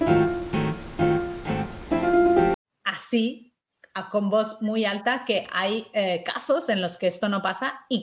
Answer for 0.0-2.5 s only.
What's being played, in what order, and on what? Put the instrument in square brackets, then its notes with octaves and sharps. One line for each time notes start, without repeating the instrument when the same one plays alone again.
[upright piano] E4
[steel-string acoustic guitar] G#2 D#3 F#3 A3 C4 [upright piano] F4
[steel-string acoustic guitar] G#2 D#3 F#3 A3 C4
[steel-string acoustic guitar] G#2 D#3 F#3 A3 C4 [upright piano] F4
[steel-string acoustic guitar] G#2 D#3 F#3 A3 C4
[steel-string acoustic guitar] F3 A3 C4 [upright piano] E4
[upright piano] F4
F4
F4
[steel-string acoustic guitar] F3 A3 C4 [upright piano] G4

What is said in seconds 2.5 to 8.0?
así, con voz muy alta, que hay eh, casos en los que esto no pasa y